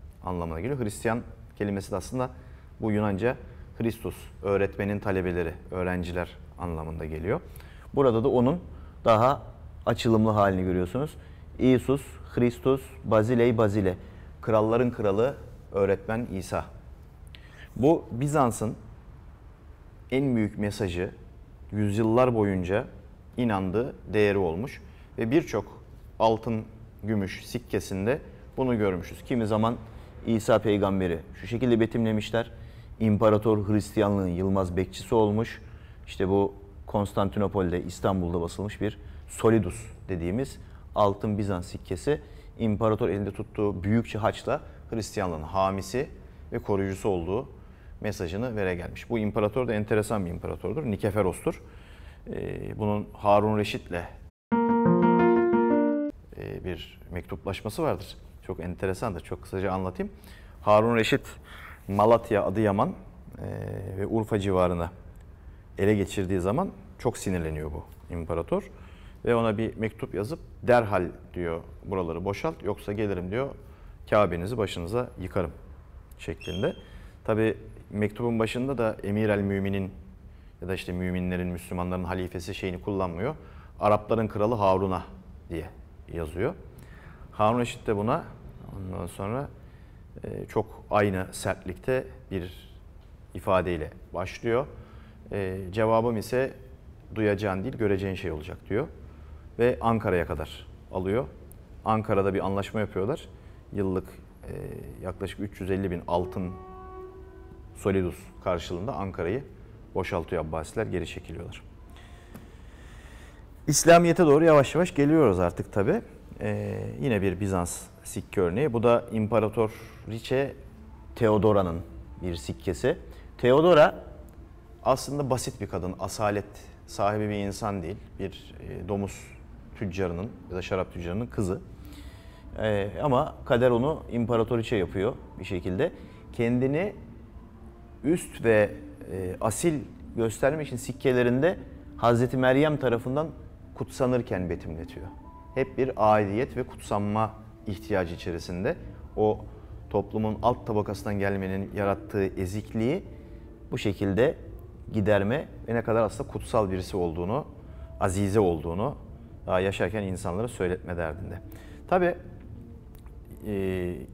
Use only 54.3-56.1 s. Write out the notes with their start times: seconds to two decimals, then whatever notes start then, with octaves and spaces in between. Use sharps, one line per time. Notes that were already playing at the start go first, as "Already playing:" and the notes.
54.52 A#3
54.69 A#3
54.85 F3
55.02 A#3
55.19 F4
55.36 F4
55.53 A#3
55.70 D4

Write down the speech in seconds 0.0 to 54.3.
anlamına geliyor. Hristiyan kelimesi de aslında bu Yunanca Christus, öğretmenin talebeleri, öğrenciler anlamında geliyor. Burada da onun daha açılımlı halini görüyorsunuz. İsus, Christus, Bazilei Bazile. Kralların kralı, öğretmen İsa. Bu Bizans'ın en büyük mesajı yüzyıllar boyunca inandığı değeri olmuş ve birçok altın, gümüş sikkesinde bunu görmüşüz. Kimi zaman İsa peygamberi şu şekilde betimlemişler. İmparator Hristiyanlığın Yılmaz bekçisi olmuş. İşte bu Konstantinopol'de, İstanbul'da basılmış bir solidus dediğimiz altın Bizans sikkesi. İmparator elinde tuttuğu büyükçe haçla Hristiyanlığın hamisi ve koruyucusu olduğu mesajını vere gelmiş. Bu imparator da enteresan bir imparatordur. Nikeferos'tur. Ee, bunun Harun Reşit'le